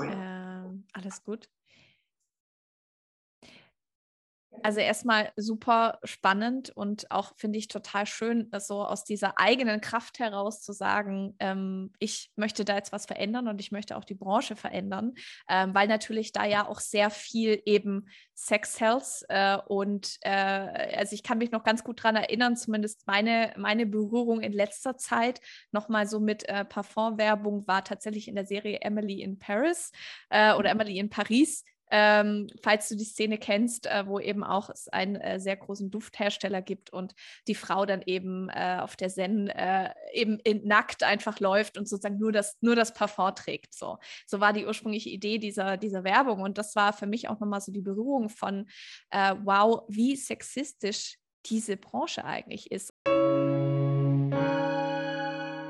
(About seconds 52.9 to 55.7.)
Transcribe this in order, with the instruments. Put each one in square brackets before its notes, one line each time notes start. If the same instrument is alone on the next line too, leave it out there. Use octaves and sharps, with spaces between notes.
[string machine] C#3 [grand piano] E4 C#5 E7
[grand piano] D#3 C#4 [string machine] G#5 F#6